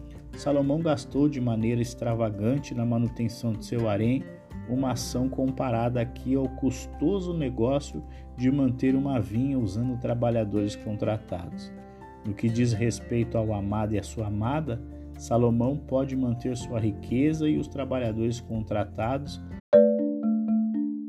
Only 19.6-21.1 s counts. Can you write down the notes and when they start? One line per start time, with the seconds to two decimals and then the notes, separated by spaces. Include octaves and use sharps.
19.73 A3 B4 D5
19.99 D4
20.23 A3
20.48 A3
20.74 D4